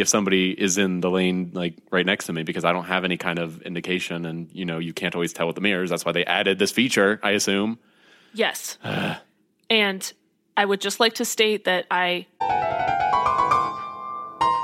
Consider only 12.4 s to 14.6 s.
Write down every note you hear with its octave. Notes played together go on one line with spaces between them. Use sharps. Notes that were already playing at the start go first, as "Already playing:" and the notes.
Already playing: G5 A5 A#5
F#5 G#5
E5
F5
F#5
F5 G5
F#5 G#5
B5 C#6
C6 D6
B5 C#6
C6 D6
A#5 C6